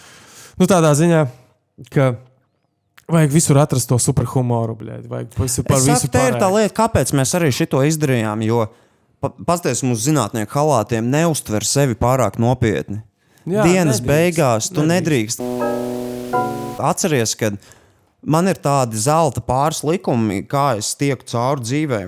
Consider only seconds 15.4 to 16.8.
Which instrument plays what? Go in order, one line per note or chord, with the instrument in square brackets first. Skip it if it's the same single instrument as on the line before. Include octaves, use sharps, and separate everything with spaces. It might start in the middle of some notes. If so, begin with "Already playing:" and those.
Already playing: [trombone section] B2
[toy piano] D4 A#4 D5 A#5
[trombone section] A#2 C#3 [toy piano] B4 F#5 B5